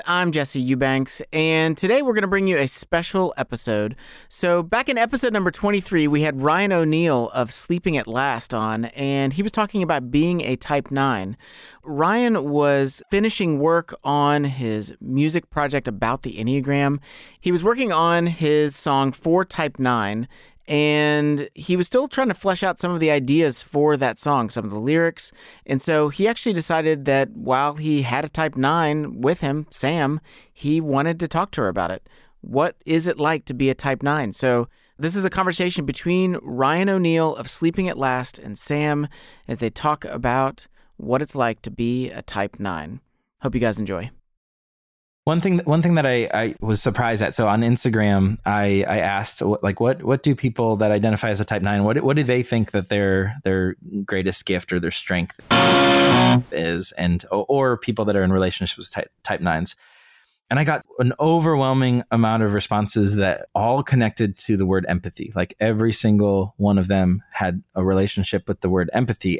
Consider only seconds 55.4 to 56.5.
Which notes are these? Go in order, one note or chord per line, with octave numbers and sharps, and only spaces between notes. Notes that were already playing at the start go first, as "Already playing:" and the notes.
A#2 F#3 C#4 F4
B2 F#3